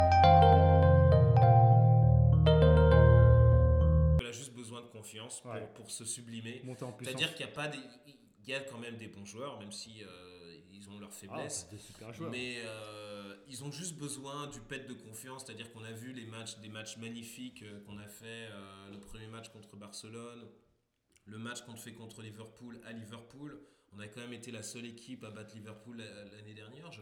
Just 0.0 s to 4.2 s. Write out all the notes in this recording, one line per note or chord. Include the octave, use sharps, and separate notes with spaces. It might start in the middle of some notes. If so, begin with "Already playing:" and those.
Already playing: F2 D#5 G5
G5
D#3 C5 F5
A#4
F2 C5
C3 C5
A#2 A#4 D#5
G5
A#2 C5 F5
D#3
D#2
D#3
A#4 D#5
D#2 C5
A#4
A#2 C5
C2
D#2
D#3